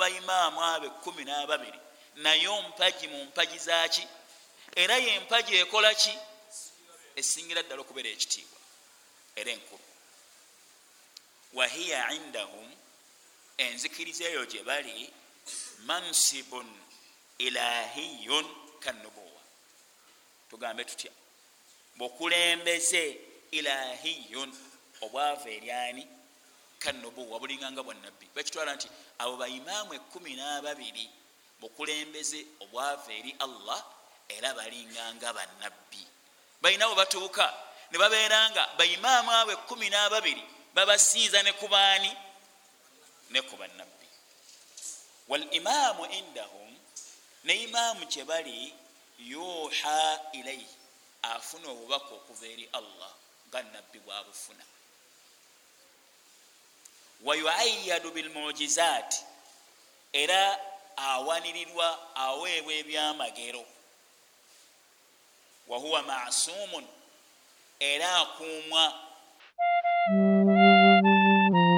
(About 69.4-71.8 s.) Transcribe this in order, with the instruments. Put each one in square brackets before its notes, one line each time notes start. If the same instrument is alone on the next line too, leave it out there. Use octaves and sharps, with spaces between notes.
[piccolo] F5
F5
[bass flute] G3 [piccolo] E5
[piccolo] E5
F5
A5
[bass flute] F3 [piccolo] A#5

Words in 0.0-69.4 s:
baimaamu abo ekumi nababiri. Naye ompagi mu mpagi zaki era yempagi ekola ki? Esingira ddala okubeera ekitiibwa. Era enkulu. Wahiya indahum enzikiriza eyo gye bali mansibun ilahiyun kanubuwa tugambe tutya? Bukulembeze ilahiyun obwava eryani kanubuwa bulinganga bwanabbi bakitwala nti abo baimaamu ekumi nababiri bukulembeze obwava eri allah era balinganga banabbi balinawo batuuka ne babeeranga baimaamu abo ekumi nababiri babasinza ne kubaani ne ku banabbi walimaamu indahum ne imaamu kyebali yuha ilaihi. Afuna obubaka okuva eri allah nga nabbi bwabufuna. Wayuayadu bilmujizaati era awanirirwa aweebwa ebyamagero. Wahuwa masumun era akuumwa